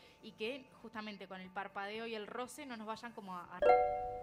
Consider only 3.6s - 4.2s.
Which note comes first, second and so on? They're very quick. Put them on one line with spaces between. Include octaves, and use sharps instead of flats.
D5 B4 F#5